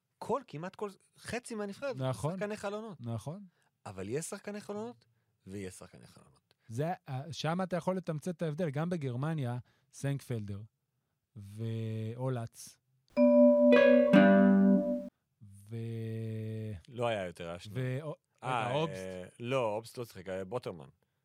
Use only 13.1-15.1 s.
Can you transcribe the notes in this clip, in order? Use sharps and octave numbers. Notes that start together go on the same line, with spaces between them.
B3 D5
B4 C#5
G3 D4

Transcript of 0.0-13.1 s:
כל, כמעט כל, חצי מהנבחרת, נכון. שחקני חלונות. נכון. אבל יש שחקני חלונות, ויש שחקני חלונות. זה, שם אתה יכול לתמצת את ההבדל. גם בגרמניה, זנגפלדר והולץ